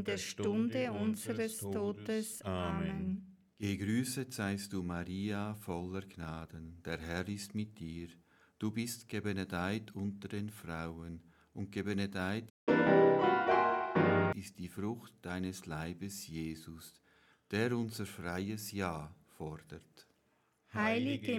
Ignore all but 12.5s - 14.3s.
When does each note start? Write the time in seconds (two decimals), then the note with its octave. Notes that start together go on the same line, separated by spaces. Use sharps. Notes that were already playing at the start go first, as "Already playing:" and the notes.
12.68 E3 A#3 D4 B4
12.86 C3 E3 G3 G#3
13.19 F4 F#4 B5
13.47 F#4 A#4 E5 G5 G#5 C6
13.95 G2 D#3 F3 G#3 A#3 F4